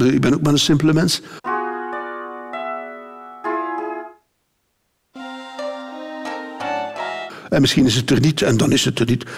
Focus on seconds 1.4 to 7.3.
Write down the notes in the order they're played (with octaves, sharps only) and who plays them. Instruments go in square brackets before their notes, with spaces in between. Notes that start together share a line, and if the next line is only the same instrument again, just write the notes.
[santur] B3 F4 F#4 G#4
D5
E5
E4 F4 G#4
G#4
[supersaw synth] C4 A#5 [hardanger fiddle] F5
[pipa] D5
[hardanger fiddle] D#4
[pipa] A#3 A4 A#4
[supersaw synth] A2 [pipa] F#3 C#4 D4 [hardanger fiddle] D5 A5 [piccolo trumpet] F#5
[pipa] E3 G#3 A#5 [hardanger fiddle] F#4 F5 [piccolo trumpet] E5